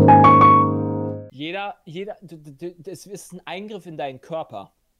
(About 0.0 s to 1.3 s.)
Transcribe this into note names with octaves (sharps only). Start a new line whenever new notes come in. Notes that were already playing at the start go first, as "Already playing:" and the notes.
Already playing: G#2 D#3 A#3 C#4
G#5
C#6
C#6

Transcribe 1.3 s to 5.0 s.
Jeder, jeder, das ist ein Eingriff in deinen Körper.